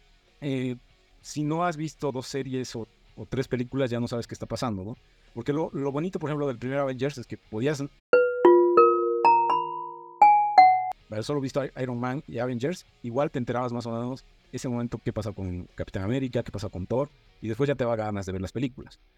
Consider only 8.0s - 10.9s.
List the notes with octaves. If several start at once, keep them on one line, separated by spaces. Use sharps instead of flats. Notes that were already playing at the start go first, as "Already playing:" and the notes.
B4
F4
A#4
A#5
B5
G#5
F#5